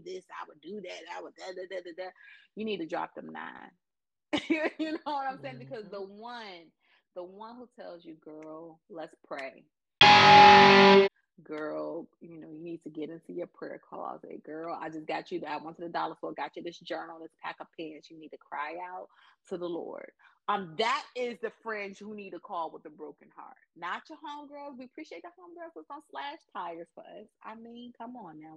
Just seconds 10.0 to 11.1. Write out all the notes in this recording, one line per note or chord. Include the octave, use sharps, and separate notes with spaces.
G3 G#5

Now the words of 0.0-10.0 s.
this, I would do that, I would da da da da da, you need to drop them nine. you know what I'm saying? Because the mm-hmm. one, the one who tells you, girl, let's pray